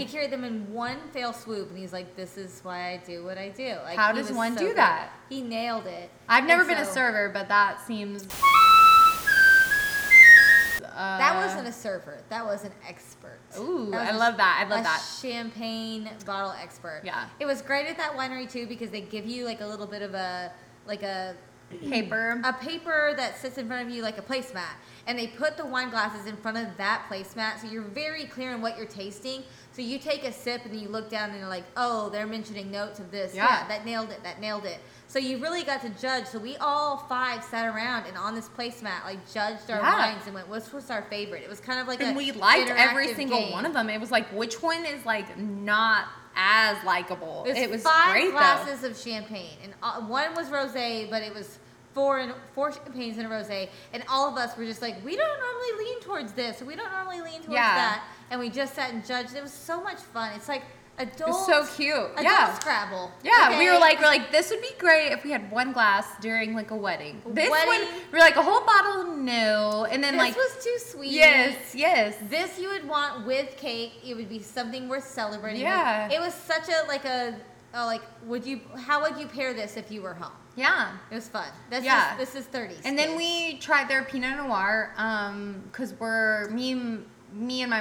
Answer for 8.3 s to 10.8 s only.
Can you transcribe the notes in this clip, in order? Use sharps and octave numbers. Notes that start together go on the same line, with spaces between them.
C#6
E6
G#6
G6
G#6
C7
A#6
G#6
A#6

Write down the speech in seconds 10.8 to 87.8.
Uh, That wasn't a server. That was an expert. Ooh, I a- love that. I love a that. Champagne bottle expert. Yeah. It was great at that winery too because they give you like a little bit of a like a paper. a paper that sits in front of you like a placemat and they put the wine glasses in front of that placemat so you're very clear on what you're tasting so you take a sip and you look down and you're like oh they're mentioning notes of this Yeah. yeah, that nailed it that nailed it so you really got to judge so we all five sat around and on this placemat like judged our Yeah. wines and went which was our favorite it was kind of like and we liked every single game. one of them. It was like, which one is like not as likable? It was, It was five great glasses of champagne, and uh, one was rosé, but it was four and four champagnes and a rosé, and all of us were just like, we don't normally lean towards this, we don't normally lean towards Yeah. that, and we just sat and judged. It was so much fun. It's like adult. It was so cute. Adult Yeah. Scrabble. Yeah, we were like, we're like, this would be great if we had one glass during like a wedding. This Wedding. one, we're like a whole bottle, no, and then this like, this was too sweet. yes, yes, This you would want with cake. It would be something worth celebrating. with. Yeah. It was such a like a. Oh, like, would you? How would you pair this if you were home? yeah. It was fun. This Yeah. is this is 30s. And then we tried their Pinot Noir, um, because we're me, and- me and my